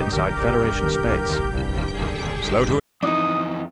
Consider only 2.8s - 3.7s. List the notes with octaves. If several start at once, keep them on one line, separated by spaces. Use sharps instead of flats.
F2 E3 D4 D#4 D#6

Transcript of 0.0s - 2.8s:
inside Federation space. Slow to